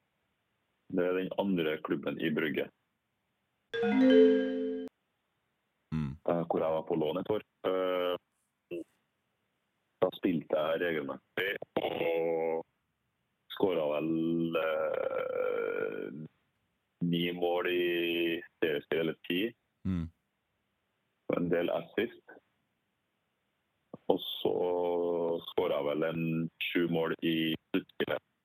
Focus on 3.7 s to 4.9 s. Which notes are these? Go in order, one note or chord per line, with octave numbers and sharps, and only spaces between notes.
A#4
G#3
C4
C5
A4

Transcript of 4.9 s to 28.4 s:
Mm. Hvor jeg var på lån et år. Eh, Da spilte jeg regelmessig og skåra vel eh, ni mål i seriespill, eller ti. Mm. Og en del assist. Og så skåra vel en sju mål i sluttspillet,